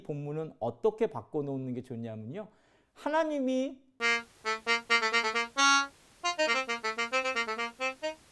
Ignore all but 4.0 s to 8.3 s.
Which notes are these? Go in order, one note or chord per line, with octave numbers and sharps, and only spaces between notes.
A#3
A3
A#3
A#3
A3
A#3
A3
A#3
C#4
F4
D#4
A#3
C4
A#3
A3
A#3
C4
C4
A#3
A3
A#3
C4
D#4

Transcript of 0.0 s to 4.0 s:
본문은 어떻게 바꿔놓는 게 좋냐면요. 하나님이